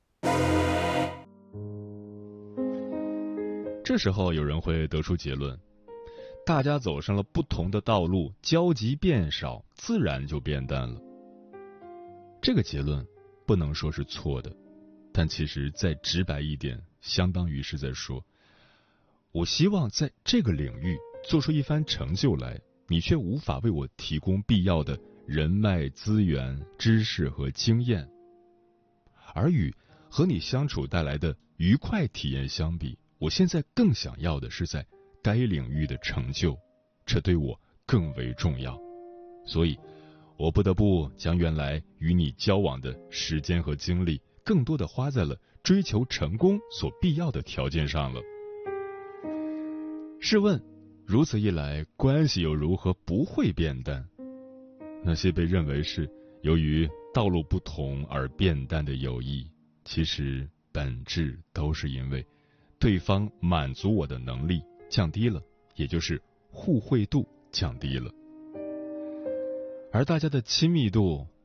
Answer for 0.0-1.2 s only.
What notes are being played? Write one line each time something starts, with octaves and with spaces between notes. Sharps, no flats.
F2 C3 D#4 B4 F5